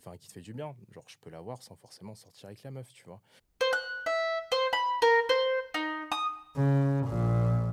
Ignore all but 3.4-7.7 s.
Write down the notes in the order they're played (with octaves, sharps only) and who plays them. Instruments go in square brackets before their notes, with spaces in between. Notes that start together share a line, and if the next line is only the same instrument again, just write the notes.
[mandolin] C5
F#6
E5
C5
B5
A#4
C5
D#4
D#6
[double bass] C#3
A#1 A#2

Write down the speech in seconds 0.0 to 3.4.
enfin qui te fait du bien, genre je peux l'avoir sans forcément sortir avec la meuf, tu vois.